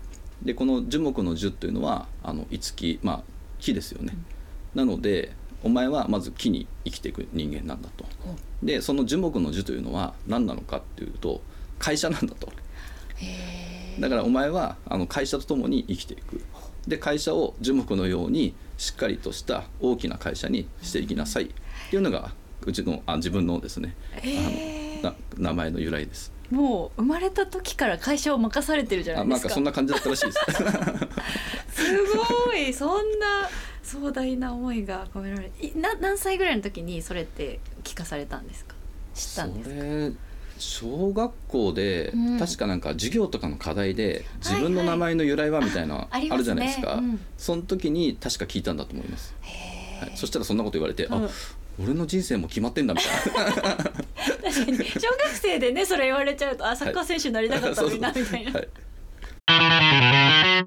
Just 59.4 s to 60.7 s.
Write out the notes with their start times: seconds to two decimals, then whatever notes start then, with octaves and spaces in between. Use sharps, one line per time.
59.49 E3
59.60 E3
59.71 E3
59.81 D#3
59.92 C#3
60.01 B2
60.12 C#3
60.28 D#3
60.44 F#3